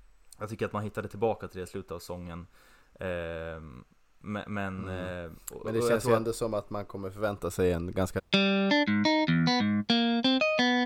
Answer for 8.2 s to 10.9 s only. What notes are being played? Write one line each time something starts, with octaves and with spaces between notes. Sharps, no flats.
G3
D4
G#2
D#4
E2
B3
G#2
A#3
C4
D#5
B3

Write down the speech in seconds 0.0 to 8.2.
jag tycker att man hittade tillbaka till det i slutet av säsongen. Eh, men, men, Mm. och- Men det känns ju att- ändå som att man kommer förvänta sig en ganska